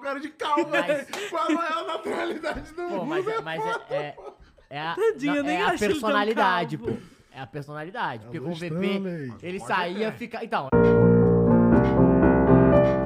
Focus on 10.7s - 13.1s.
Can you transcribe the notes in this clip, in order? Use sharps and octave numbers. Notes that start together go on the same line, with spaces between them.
A#1 A#4
A#2 F3
A#1
A#2 F3
C2
C3 F3
C2
C3 F3
C2 D5